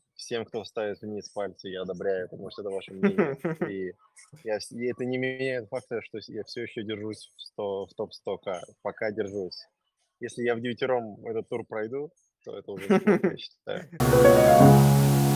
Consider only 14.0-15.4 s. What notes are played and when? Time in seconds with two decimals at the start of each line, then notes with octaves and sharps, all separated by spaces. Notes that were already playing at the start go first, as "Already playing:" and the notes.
Already playing: C#2 B2 A#3
14.13 B4
14.25 C#5
14.36 D#5
14.48 F5
14.60 C#2 C#3 G#3 F#5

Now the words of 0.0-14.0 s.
Всем, кто ставит вниз пальцы, я одобряю, потому что это ваше мнение. И, я, и это не меняет факта, что я все еще держусь в, 100, в топ-100к. Пока держусь. Если я в девятером этот тур пройду, то это уже я считаю.